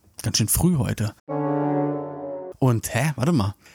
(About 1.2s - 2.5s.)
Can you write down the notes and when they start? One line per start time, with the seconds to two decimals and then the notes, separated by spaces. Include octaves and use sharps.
1.29 D3 C#4
1.45 C#3
1.62 F#3
1.79 F#2
1.95 F#2
2.11 C#3
2.28 F#3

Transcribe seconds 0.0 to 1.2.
Ganz schön früh heute.